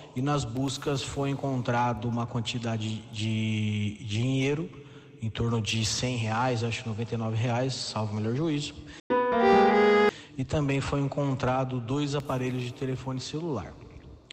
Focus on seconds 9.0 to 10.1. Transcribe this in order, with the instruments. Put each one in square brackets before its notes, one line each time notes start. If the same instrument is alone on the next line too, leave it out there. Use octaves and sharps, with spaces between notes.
[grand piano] B3
A#3
[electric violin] G4
[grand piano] G#3
[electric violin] G#4